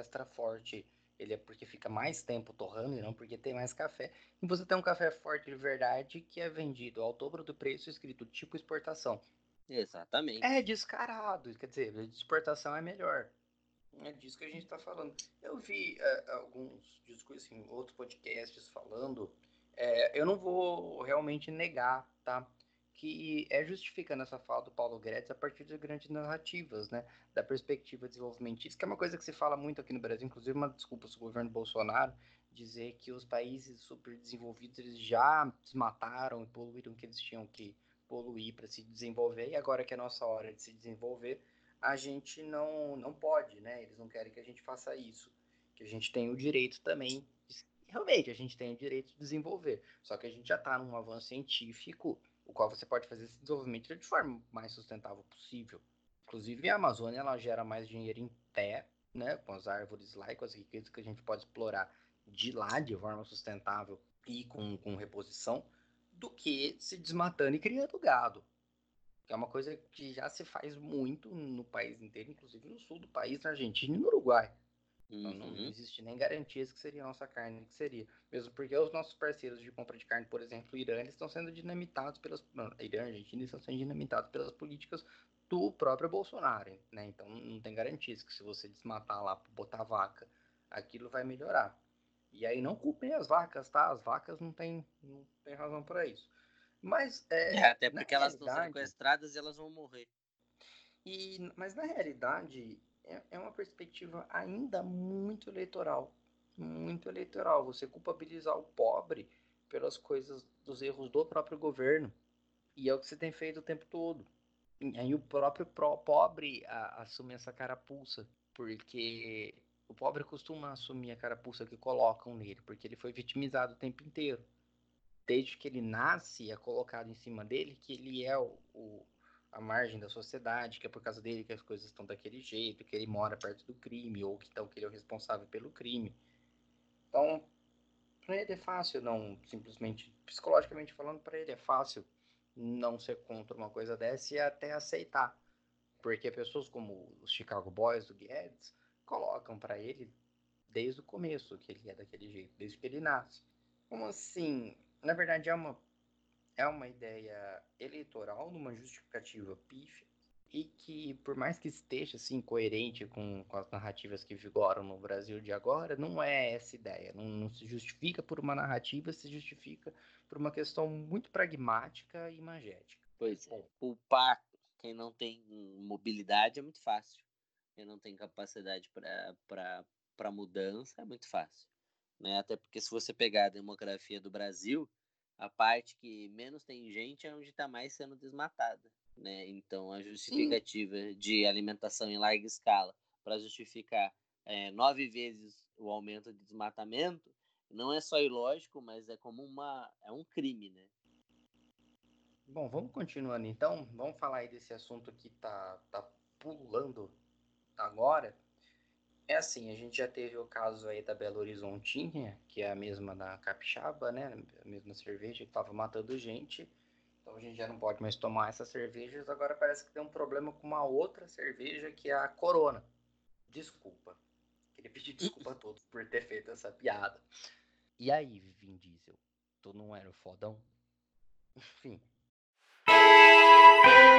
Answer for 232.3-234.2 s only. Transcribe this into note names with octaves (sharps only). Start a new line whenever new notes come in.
E4 G#4 A4 B5
C4 B4 G5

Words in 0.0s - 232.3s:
extra forte, ele é porque fica mais tempo torrando e não porque tem mais café. E você tem um café forte de verdade que é vendido ao dobro do preço escrito tipo exportação. Exatamente. É descarado, quer dizer, a exportação é melhor. É disso que a gente está falando. Eu vi uh, alguns discursos, assim, outros podcasts falando é, eu não vou realmente negar, tá? Que é justificando essa fala do Paulo Guedes a partir de grandes narrativas, né? Da perspectiva desenvolvimentista, que é uma coisa que se fala muito aqui no Brasil, inclusive uma desculpa do governo Bolsonaro, dizer que os países super desenvolvidos eles já desmataram e poluíram o que eles tinham que poluir para se desenvolver, e agora que é a nossa hora de se desenvolver, a gente não, não pode, né? Eles não querem que a gente faça isso, que a gente tem o direito também realmente a gente tem o direito de desenvolver. Só que a gente já está num avanço científico, o qual você pode fazer esse desenvolvimento de forma mais sustentável possível. Inclusive, a Amazônia ela gera mais dinheiro em pé, né, com as árvores lá e com as riquezas que a gente pode explorar de lá de forma sustentável e com, com reposição, do que se desmatando e criando gado. Que é uma coisa que já se faz muito no país inteiro, inclusive no sul do país, na Argentina e no Uruguai. Uhum. Não, não, existe nem garantias que seria a nossa carne, que seria. Mesmo porque os nossos parceiros de compra de carne, por exemplo, o Irã, eles estão sendo dinamitados pelas. Não, Irã, Argentina, estão sendo dinamitados pelas políticas do próprio Bolsonaro, né? Então não tem garantias que se você desmatar lá, botar vaca, aquilo vai melhorar. E aí não culpem as vacas, tá? As vacas não tem, não tem razão para isso. Mas. É, é até porque elas estão sequestradas e elas vão morrer. E, mas na realidade, é, é uma perspectiva ainda muito eleitoral. Muito eleitoral. Você culpabilizar o pobre pelas coisas, dos erros do próprio governo. E é o que você tem feito o tempo todo. E aí o próprio pobre a, assume essa carapuça. Porque o pobre costuma assumir a carapuça que colocam nele, porque ele foi vitimizado o tempo inteiro. Desde que ele nasce, é colocado em cima dele que ele é o, o à margem da sociedade, que é por causa dele que as coisas estão daquele jeito, que ele mora perto do crime, ou que, então, que ele é o responsável pelo crime. Então, para ele é fácil não, simplesmente, psicologicamente falando, para ele é fácil não ser contra uma coisa dessa e até aceitar. Porque pessoas como os Chicago Boys, do Guedes, colocam para ele desde o começo que ele é daquele jeito, desde que ele nasce. Como assim? Na verdade, é uma é uma ideia eleitoral numa justificativa pífia e que, por mais que esteja assim, coerente com, com, as narrativas que vigoram no Brasil de agora, não é essa ideia. Não, não, se justifica por uma narrativa, se justifica por uma questão muito pragmática e imagética. Pois é. Culpar quem não tem mobilidade é muito fácil. Quem não tem capacidade para mudança é muito fácil. Né? Até porque se você pegar a demografia do Brasil, a parte que menos tem gente é onde está mais sendo desmatada. Né? Então, a justificativa Sim. de alimentação em larga escala para justificar é, nove vezes o aumento de desmatamento não é só ilógico, mas é como uma é um crime, né? Bom, vamos continuando então. Vamos falar aí desse assunto que tá, tá pulando agora. É assim, a gente já teve o caso aí da Belo Horizontinha, que é a mesma da Capixaba, né? A mesma cerveja que tava matando gente. Então a gente já não pode mais tomar essas cervejas. Agora parece que tem um problema com uma outra cerveja, que é a Corona. Desculpa. Queria pedir desculpa a todos por ter feito essa piada. E aí, Vin Diesel? Tu não era o fodão? Enfim,